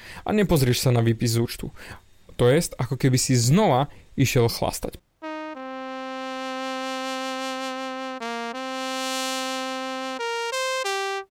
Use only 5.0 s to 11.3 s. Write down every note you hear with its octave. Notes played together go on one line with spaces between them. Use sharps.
D#4
C4
A#3
C4
A#4
C5
G4